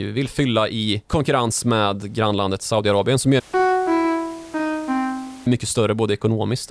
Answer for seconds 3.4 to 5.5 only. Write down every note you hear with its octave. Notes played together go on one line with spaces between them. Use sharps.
F#4
E4
D#4
C4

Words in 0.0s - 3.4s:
ju vill fylla i konkurrens med grannlandet Saudiarabien som är